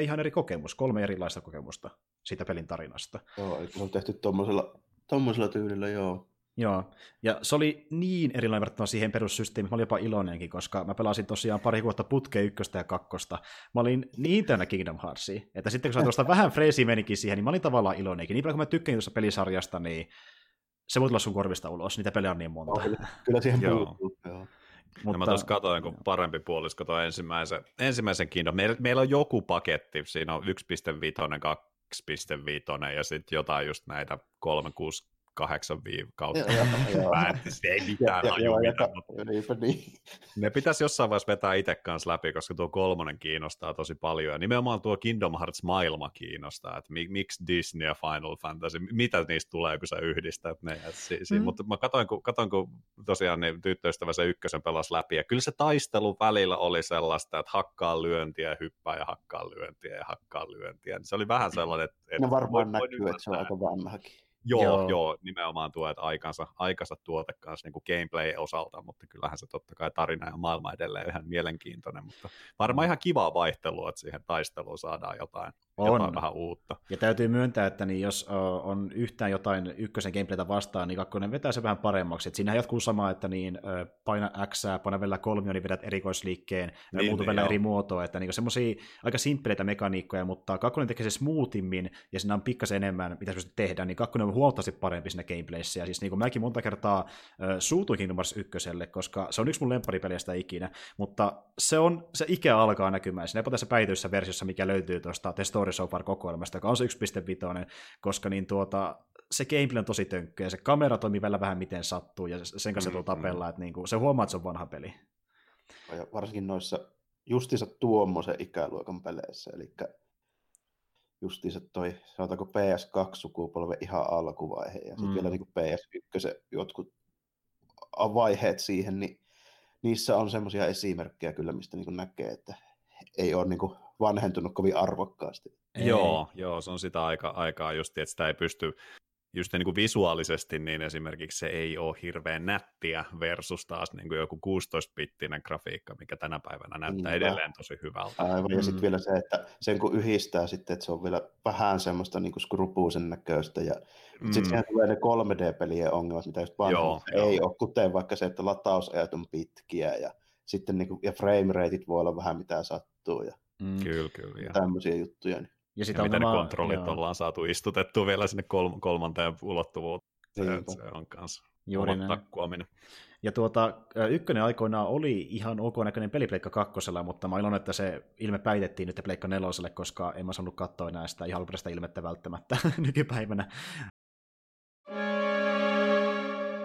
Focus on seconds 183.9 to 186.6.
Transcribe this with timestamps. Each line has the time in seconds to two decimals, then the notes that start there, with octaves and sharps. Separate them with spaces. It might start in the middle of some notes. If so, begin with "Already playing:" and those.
184.90 G#3 C#4 C#5 D5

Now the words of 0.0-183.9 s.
ihan eri kokemus, kolme erilaista kokemusta siitä pelin tarinasta. Joo, eli se on tehty tuommoisella, tuommoisella tyylillä, joo. Joo, ja se oli niin erilainen verrattuna siihen perussysteemiin, mä olin jopa iloinenkin, koska mä pelasin tosiaan pari vuotta putkeen ykköstä ja kakkosta. Mä olin niin täynnä Kingdom Heartsia, että sitten kun sä tuosta vähän freesi menikin siihen, niin mä olin tavallaan iloinenkin. Niin paljon kun mä tykkäsin tuossa pelisarjasta, niin se voi tulla sun korvista ulos, niitä pelejä on niin monta. Oh, kyllä, kyllä siihen puuttuu, joo. Mutta... Mä tuossa katsoin, kun parempi puolisko tuo ensimmäisen, ensimmäisen Kingdom. Meillä, meillä on joku paketti, siinä on 1.5, 2.5 ja sitten jotain just näitä 3, 6, kahdeksan viiva kautta. Se ei mitään aju mitään, niin. Ne pitäisi jossain vaiheessa vetää itse kanssa läpi, koska tuo kolmonen kiinnostaa tosi paljon. Ja nimenomaan tuo Kingdom Hearts-maailma kiinnostaa, että miksi Disney ja Final Fantasy, mitä niistä tulee, kun sä yhdistät ne. Si- si- mm. Mutta mä katsoin, kun, katsoin, kun tosiaan niin tyttöystävä se ykkösen pelasi läpi, ja kyllä se taistelu välillä oli sellaista, että hakkaa lyöntiä, hyppää ja hakkaa lyöntiä ja hakkaa lyöntiä. Niin se oli vähän sellainen, että... että no varmaan näkyy, että se on aika vanhakin. Joo, joo. joo, nimenomaan tuo, että aikansa, aikansa tuote kanssa niin kuin gameplay-osalta, mutta kyllähän se totta kai tarina ja maailma edelleen ihan mielenkiintoinen, mutta varmaan ihan kivaa vaihtelua, että siihen taisteluun saadaan jotain, on. jotain vähän uutta. Ja täytyy myöntää, että niin jos on yhtään jotain ykkösen gameplaytä vastaan, niin kakkonen vetää se vähän paremmaksi. Et siinähän jatkuu sama, että niin, paina X, paina vielä kolmio, niin vedät erikoisliikkeen, niin, muutu niin, vielä eri muotoa, että niin semmoisia aika simppeleitä mekaniikkoja, mutta kakkonen tekee se smoothimmin, ja siinä on pikkasen enemmän, mitä se tehdä, niin kakkonen on huomattavasti parempi siinä gameplayssä, ja siis niin kuin mäkin monta kertaa äh, suutuin Kingdom Hearts 1, koska se on yksi mun lempparipeliästä ikinä, mutta se on, se ikä alkaa näkymään siinä tässä päityssä versiossa, mikä löytyy tuosta The Story So Far kokoelmasta, joka on se 1.5, koska niin tuota, se gameplay on tosi tönkköä, se kamera toimii vielä vähän miten sattuu, ja sen kanssa mm, tapella, mm. että niin kuin, se huomaa, että se on vanha peli. Ja varsinkin noissa justiinsa tuommoisen ikäluokan peleissä, eli justiinsa toi, sanotaanko PS2-sukupolven ihan alkuvaihe ja sitten mm. vielä niin PS1 jotkut vaiheet siihen, niin niissä on semmoisia esimerkkejä kyllä, mistä niin näkee, että ei ole niin vanhentunut kovin arvokkaasti. Ei. Joo, joo, se on sitä aika, aikaa just, että sitä ei pysty just niin kuin visuaalisesti, niin esimerkiksi se ei ole hirveän nättiä versus taas niin kuin joku 16-bittinen grafiikka, mikä tänä päivänä näyttää Niinpä. edelleen tosi hyvältä. Aivan, ja mm. sitten vielä se, että sen kun yhdistää sitten, että se on vielä vähän semmoista niin kuin skrupuusen näköistä, ja mm. sitten siihen tulee ne 3D-pelien ongelmat, mitä just joo, ei joo. ole, kuten vaikka se, että latausajat on pitkiä, ja sitten niin kuin, ja frame rateit voi olla vähän mitä sattuu, ja mm. kyllä, kyllä, tämmöisiä juttuja. Niin. Ja, sitä ja miten nämä, ne kontrollit joo. ollaan saatu istutettua vielä sinne kol- kolmanteen ulottuvuuteen. Se, se on kanssa Juuri takkuaminen. Ja tuota, ykkönen aikoinaan oli ihan ok näköinen peli Pleikka kakkosella, mutta mä iloinen, että se ilme päitettiin nyt Pleikka neloselle, koska en mä saanut katsoa enää sitä ihan alkuperäistä ilmettä välttämättä nykypäivänä.